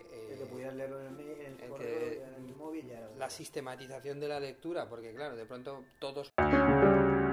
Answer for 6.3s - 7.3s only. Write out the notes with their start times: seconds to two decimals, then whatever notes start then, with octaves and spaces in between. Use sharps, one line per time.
6.38 D2
6.53 C#4
6.68 C#3
6.82 G3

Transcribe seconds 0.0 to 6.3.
eh, que pudieras leerlo en el, correo, en móvil ya la sistematización de la lectura, porque claro, de pronto todos